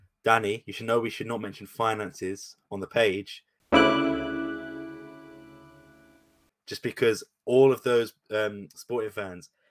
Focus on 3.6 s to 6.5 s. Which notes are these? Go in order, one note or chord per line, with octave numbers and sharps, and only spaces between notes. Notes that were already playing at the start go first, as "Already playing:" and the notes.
D2 C#3 E4 D6 F#6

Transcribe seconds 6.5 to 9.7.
just because all of those um, sporting fans